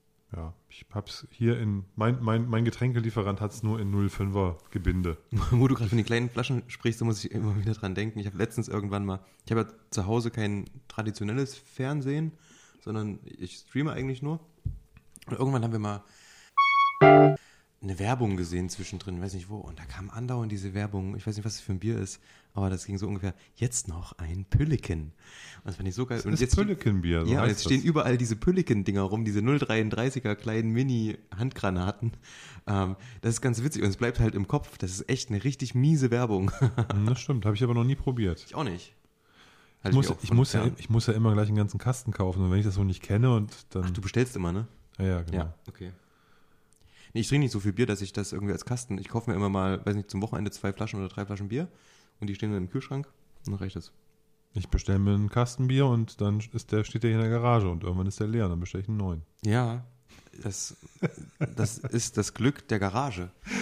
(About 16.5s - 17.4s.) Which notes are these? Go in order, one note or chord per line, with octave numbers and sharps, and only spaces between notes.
C#6
D3 G4 E5 F5